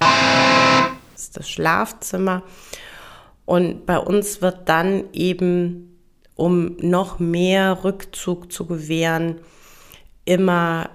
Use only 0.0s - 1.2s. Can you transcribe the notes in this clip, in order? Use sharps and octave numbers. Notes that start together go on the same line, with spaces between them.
E3 C4